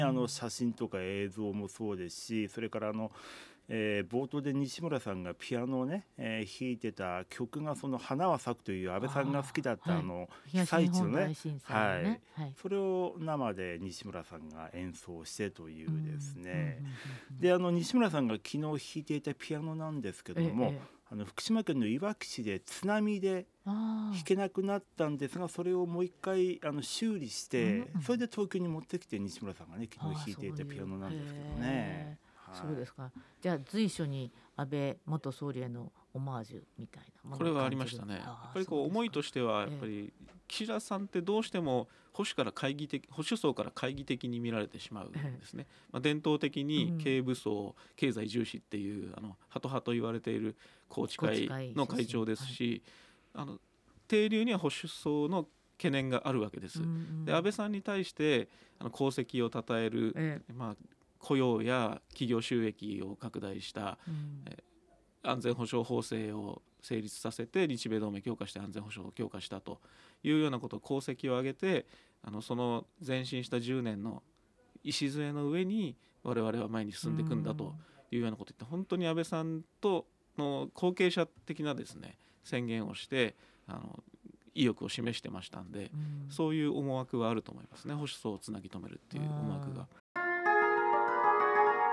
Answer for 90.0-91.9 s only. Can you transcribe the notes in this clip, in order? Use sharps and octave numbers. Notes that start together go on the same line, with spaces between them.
F4
G#4
A#4
A#4
D5
B4
G#4
F#4
G#4
A#4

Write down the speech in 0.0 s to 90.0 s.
あの写真とか映像もそうですしそれからあの、えー冒頭で西村さんがピアノをね、えー弾いてた曲がその「花は咲く」という安倍さんが好きだったあの被災地のね大震災のね、はい。それを生で西村さんが演奏してというですね、であの西村さんが昨日弾いていたピアノなんですけども、ええええ。あの福島県のいわき市で津波で弾けなくなったんですがそれをもう一回あの修理して、うんうんそれで東京に持ってきて西村さんがね昨日弾いていたピアノなんですけどね。そうですか。じゃあ随所に安倍元総理へのオマージュみたいなものをこれはありましたね。やっぱりこう思いとしてはやっぱり岸田さんってどうしても保守から懐疑的保守層から懐疑的に見られてしまうんですね。まあ伝統的に経営武装、経済重視っていうあのハト派と言われている宏池会の会長ですし、あの定流には保守層の懸念があるわけです。で安倍さんに対してあの功績を称える、え。まあ雇用や企業収益を拡大したうん。え安全保障法制を成立させて日米同盟強化して安全保障を強化したというようなこと功績を挙げて あのその前進した10年の 礎の上に我々は前に進んでいくんだというようなことを言って本当に安倍さんとの後継者的なですね宣言をしてあの意欲を示してましたんでうんそういう思惑はあると思いますね保守層をつなぎ止めるっていう思惑が。